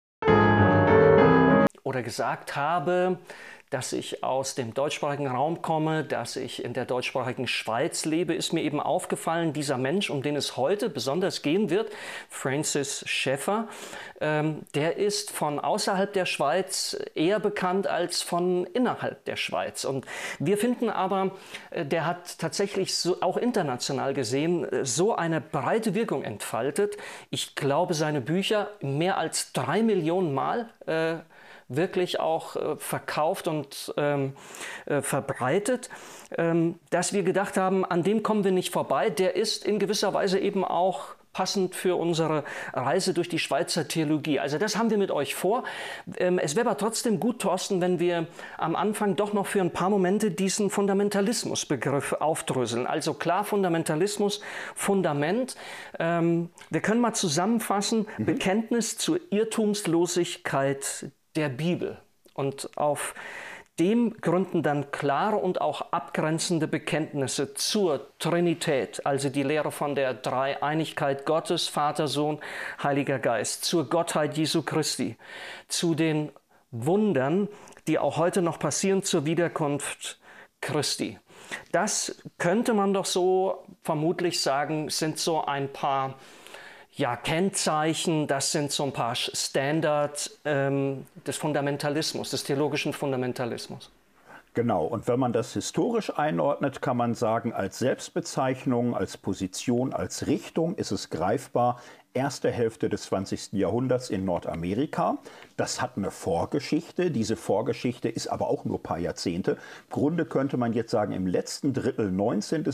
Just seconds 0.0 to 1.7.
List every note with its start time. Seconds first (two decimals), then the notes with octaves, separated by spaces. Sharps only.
0.22 A4
0.27 A#1 G#2 F3 G#4
0.57 G2 D#3 F#3
0.87 D#2 D#3 G3 A#3 C#4 A4
1.17 C2 C3 E3 G#4
1.48 D#3 G#3 C#4 E4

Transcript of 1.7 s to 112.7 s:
oder gesagt habe, dass ich aus dem deutschsprachigen Raum komme, dass ich in der deutschsprachigen Schweiz lebe, ist mir eben aufgefallen, dieser Mensch, um den es heute besonders gehen wird, Francis Schäffer, ähm, der ist von außerhalb der Schweiz eher bekannt als von innerhalb der Schweiz. Und wir finden aber, äh, der hat tatsächlich so, auch international gesehen äh, so eine breite Wirkung entfaltet. Ich glaube, seine Bücher mehr als drei Millionen Mal äh, wirklich auch äh, verkauft und ähm, äh, verbreitet, ähm, dass wir gedacht haben, an dem kommen wir nicht vorbei. Der ist in gewisser Weise eben auch passend für unsere Reise durch die Schweizer Theologie. Also das haben wir mit euch vor. Ähm, es wäre aber trotzdem gut, Thorsten, wenn wir am Anfang doch noch für ein paar Momente diesen Fundamentalismusbegriff aufdröseln. Also klar, Fundamentalismus, Fundament. Ähm, wir können mal zusammenfassen, mhm. Bekenntnis zur Irrtumslosigkeit der Bibel. Und auf dem gründen dann klare und auch abgrenzende Bekenntnisse zur Trinität, also die Lehre von der Dreieinigkeit Gottes, Vater, Sohn, Heiliger Geist, zur Gottheit Jesu Christi, zu den Wundern, die auch heute noch passieren zur Wiederkunft Christi. Das könnte man doch so vermutlich sagen, sind so ein paar ja, Kennzeichen, das sind so ein paar Standards ähm, des Fundamentalismus, des theologischen Fundamentalismus. Genau, und wenn man das historisch einordnet, kann man sagen, als Selbstbezeichnung, als Position, als Richtung ist es greifbar erste Hälfte des 20. Jahrhunderts in Nordamerika. Das hat eine Vorgeschichte. Diese Vorgeschichte ist aber auch nur ein paar Jahrzehnte. Im Grunde könnte man jetzt sagen, im letzten Drittel 19.